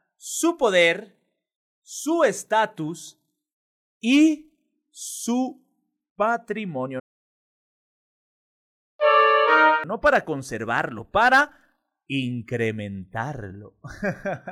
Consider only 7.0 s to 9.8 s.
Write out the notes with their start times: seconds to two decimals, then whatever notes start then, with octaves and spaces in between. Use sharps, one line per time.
9.01 A4 C#5 D5
9.47 D#4 A#4